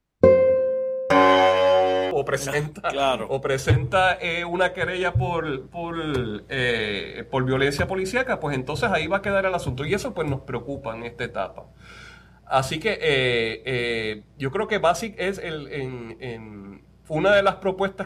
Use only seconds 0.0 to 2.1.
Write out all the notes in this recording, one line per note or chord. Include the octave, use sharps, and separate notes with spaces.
C5
F#2